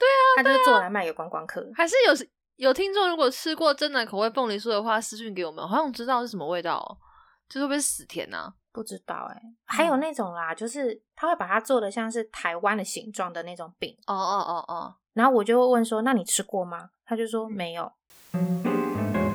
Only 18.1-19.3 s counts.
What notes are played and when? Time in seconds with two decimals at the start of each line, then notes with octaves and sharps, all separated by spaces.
18.34 F3 F#3
18.64 A#3 B3 D4 G4 G#4 C5
18.95 G#2 A3
19.14 E2 G#2 G#3 F#4 C5 C#5